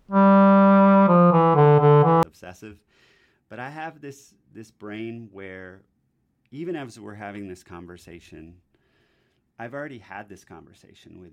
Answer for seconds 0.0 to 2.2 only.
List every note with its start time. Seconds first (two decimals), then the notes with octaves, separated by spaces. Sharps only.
0.11 G3
1.08 F3
1.32 E3
1.56 D3
1.80 D3
2.04 E3